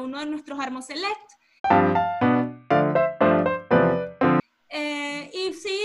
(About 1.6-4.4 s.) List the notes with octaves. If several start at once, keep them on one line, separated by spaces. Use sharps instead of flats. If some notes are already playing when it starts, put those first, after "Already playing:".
G5
G2 F3 C4 F5 A5
F5 A5
B2 B3 D4
D3 F3 A3 D5 F5
C5 E5
G2 F3 A3 D4 C5
C5
E2 C3 F3 C4 B4 D5
D3 F3 C4